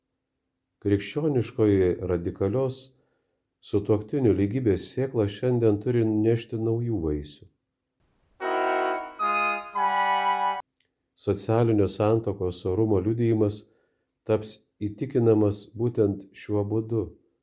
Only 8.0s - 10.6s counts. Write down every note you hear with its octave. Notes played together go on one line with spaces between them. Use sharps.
C4 D#4 E4 F#4 A#4
G#3 F4 D#6
G3 F#5 G#5 B5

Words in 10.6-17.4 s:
Socialinio santokos orumo liudijimas taps įtikinamas būtent šiuo būdu,